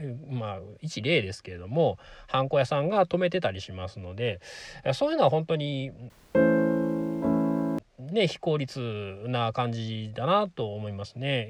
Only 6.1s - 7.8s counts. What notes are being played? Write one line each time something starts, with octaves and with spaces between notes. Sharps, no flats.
E3 A3 C#4 E4 C5
E3 A3 C#4 E4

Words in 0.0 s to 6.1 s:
まあ一例ですけれどもハンコ屋さんが止めてたりしますのでそういうのは本当に